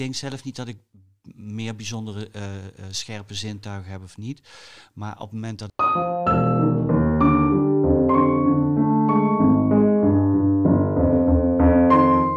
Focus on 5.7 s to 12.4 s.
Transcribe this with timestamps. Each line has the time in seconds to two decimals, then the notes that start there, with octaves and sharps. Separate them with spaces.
5.79 D#6
5.95 F3
6.26 E1 E6
6.58 D#3
6.89 D#2
7.20 D3 D6
7.52 G3
7.84 F2
8.09 C6
8.14 D3 C#6
8.46 D3
8.77 A3
9.09 G#3 C#6
9.39 G#1
9.71 G#3
10.03 G2
10.34 G2
10.65 G1
10.96 F2
11.28 F2
11.59 F2
11.90 D#3 C6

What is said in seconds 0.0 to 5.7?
denk zelf niet dat ik meer bijzondere eh, eh, scherpe zintuigen heb of niet. Maar op het moment dat